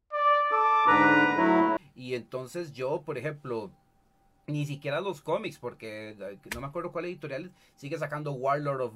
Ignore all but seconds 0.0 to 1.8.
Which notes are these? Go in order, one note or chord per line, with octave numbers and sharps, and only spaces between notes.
D5
A4 D6
G#2 D3 B4 A#5
F#3 A3 E4